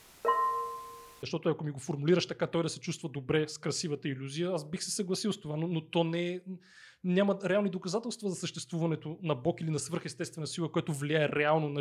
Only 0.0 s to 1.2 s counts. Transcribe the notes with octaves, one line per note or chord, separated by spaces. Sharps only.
A#4 E5 C6